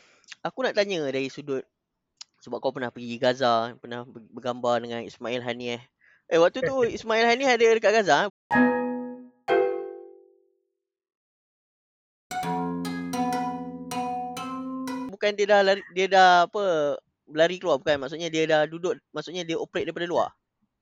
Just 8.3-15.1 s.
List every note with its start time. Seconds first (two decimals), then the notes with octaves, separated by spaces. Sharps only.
8.51 B3 D#5 G#5 A#5
9.48 F4 G4 A4 B4 F5 G5
12.31 F#5
12.43 F2
12.85 G#4
13.13 B3
13.32 B4
13.91 B3
14.37 C4
14.87 B4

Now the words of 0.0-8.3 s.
aku nak tanya dari sudut sebab kau pernah pergi Gaza, pernah bergambar dengan Ismail Hanieh. Eh waktu tu Ismail Hani ada dekat Gaza, eh?